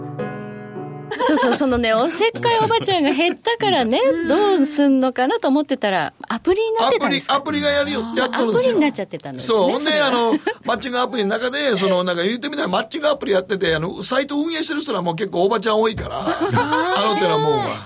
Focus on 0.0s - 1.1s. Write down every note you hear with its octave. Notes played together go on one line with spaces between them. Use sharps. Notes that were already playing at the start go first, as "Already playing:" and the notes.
Already playing: B2 D3
G#3 B3
D3 F#3